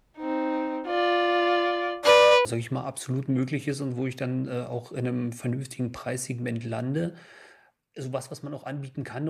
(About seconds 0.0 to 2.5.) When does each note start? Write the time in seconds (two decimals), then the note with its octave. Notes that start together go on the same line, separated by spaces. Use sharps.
0.18 C4 D#4
0.87 F4 D5
2.05 B4 D5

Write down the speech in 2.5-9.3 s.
sag ich mal, absolut möglich ist und wo ich dann äh, auch in einem vernünftigen Preissegment lande. Sowas, was man auch anbieten kann,